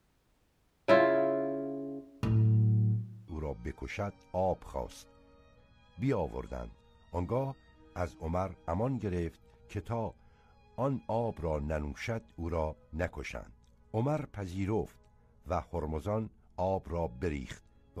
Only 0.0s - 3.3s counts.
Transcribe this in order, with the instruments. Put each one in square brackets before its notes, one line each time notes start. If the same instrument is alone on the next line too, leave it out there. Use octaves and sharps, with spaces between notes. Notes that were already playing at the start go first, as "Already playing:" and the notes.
[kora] C#3 E4 F4
[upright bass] A2 F#3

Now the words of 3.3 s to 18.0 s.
او را بکشد آب خواست. بیاوردند. آنگاه از عمر امان گرفت که تا آن آب را ننوشد او را نکشند. عمر پذیرفت و هرمزان آب را بریخت و